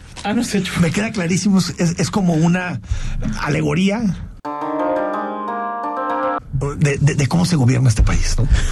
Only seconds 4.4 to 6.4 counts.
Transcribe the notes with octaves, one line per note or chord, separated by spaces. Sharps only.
D3
D#3
F3
G3
G#3
A#3
D4
C4
A#3
C4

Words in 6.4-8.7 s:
de, de- de cómo se gobierna este país, ¿no?